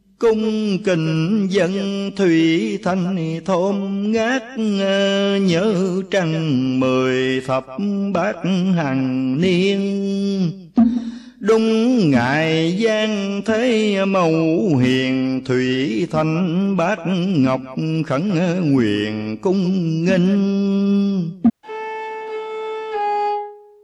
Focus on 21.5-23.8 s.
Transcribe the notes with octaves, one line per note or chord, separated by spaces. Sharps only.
A4
A4
G#4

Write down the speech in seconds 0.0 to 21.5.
cung kình dân thủy thanh thôn ngát nhớ trăng mười thập bát hằng niên. Đúng ngài gian thế mẫu hiền, Thủy thanh bát ngọc khẩn nguyện cung nghênh.